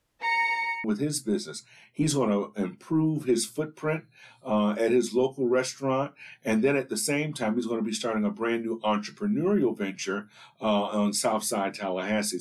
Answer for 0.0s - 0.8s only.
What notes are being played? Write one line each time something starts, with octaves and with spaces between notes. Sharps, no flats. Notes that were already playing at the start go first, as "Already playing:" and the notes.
A#5 C#7